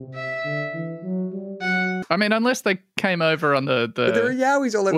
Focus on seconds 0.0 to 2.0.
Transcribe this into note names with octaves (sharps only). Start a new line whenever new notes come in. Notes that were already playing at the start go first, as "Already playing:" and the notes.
Already playing: C3
E5
D3
E3
F#3
G3
F#3 F#5